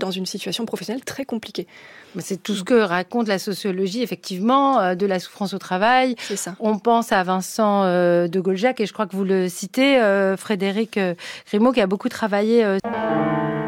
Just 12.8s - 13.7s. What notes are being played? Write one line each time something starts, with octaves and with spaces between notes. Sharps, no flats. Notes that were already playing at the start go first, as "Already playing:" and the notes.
A#3
A3
E3
D#3
D3